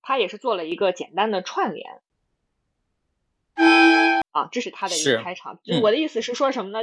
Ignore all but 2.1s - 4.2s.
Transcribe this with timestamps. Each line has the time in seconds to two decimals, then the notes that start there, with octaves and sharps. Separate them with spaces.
3.58 E4 A4 G5 G#5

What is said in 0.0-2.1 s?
他也是做了一个简单的串联。